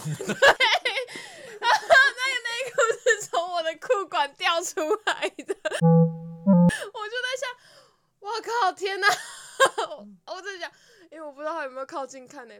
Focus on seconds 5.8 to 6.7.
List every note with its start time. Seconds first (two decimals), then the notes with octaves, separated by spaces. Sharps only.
5.81 E3
6.46 G3
6.53 F3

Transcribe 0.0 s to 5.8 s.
对，然后那个内裤是从我的裤管掉出来的。